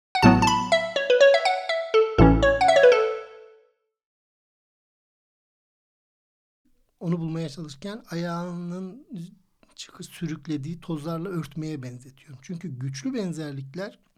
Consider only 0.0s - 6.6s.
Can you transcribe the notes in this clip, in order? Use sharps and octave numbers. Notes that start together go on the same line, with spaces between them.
F#5
A1 A2 F#3 B3 A5
A5
B5
E5
C#5
B4
C#5
E5
F#5
E5
A4
A1 A2 E3 C#4 A4
C#5
F#5
E5
C#5
B4
A4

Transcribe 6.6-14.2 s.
onu bulmaya çalışırken ayağının çıkı sürüklediği tozlarla örtmeye benzetiyorum. Çünkü güçlü benzerlikler